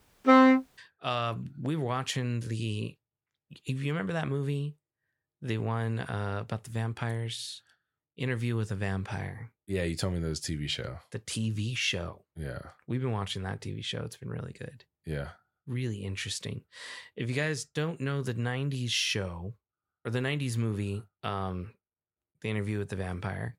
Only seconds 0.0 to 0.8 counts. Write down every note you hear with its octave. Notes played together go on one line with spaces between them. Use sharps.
C4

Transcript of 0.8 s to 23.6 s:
Uh, we were watching the. If you remember that movie, the one uh, about the vampires, Interview with a Vampire. Yeah, you told me was TV show. The TV show. Yeah, we've been watching that TV show. It's been really good. Yeah, really interesting. If you guys don't know the '90s show or the 90s movie, um, The Interview with the Vampire.